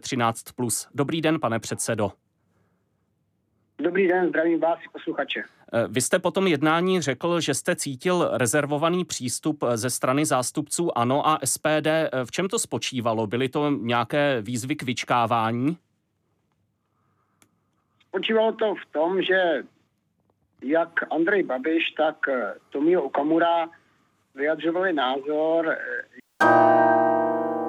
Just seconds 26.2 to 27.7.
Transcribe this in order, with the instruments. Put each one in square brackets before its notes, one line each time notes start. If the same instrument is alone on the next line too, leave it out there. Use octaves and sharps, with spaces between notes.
[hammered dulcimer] A#2 E3 D#4 G5